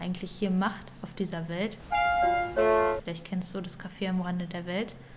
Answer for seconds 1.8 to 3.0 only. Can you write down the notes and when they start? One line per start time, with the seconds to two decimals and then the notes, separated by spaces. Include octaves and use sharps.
1.92 F5 G#5
2.22 F4 F#4 D5
2.56 A3 F4 C#5 E5